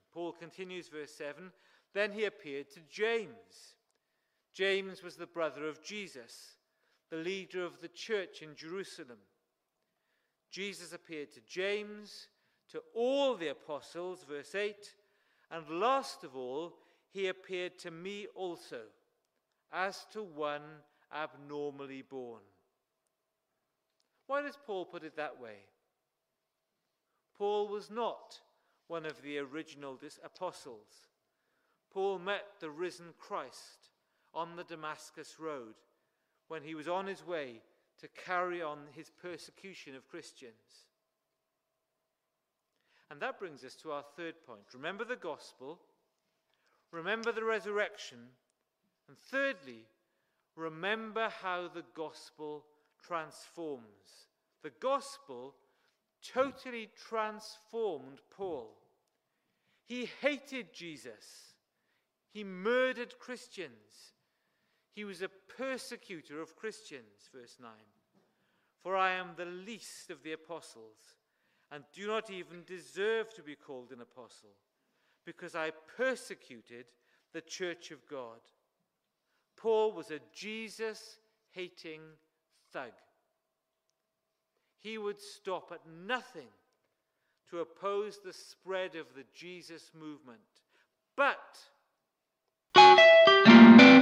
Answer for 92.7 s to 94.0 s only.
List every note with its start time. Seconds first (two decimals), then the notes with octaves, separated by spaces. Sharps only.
92.76 F#4 G#5
92.98 E5
93.27 G4
93.45 G3 A3 A#3 F4
93.79 C4 B4 D5